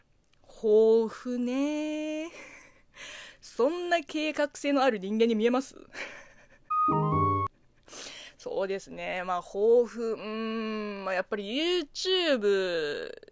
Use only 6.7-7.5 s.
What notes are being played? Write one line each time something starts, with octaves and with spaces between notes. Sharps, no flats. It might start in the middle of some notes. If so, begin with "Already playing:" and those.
Already playing: D#6
D#3 G#3 D#4 A#5
C6
G2 C#6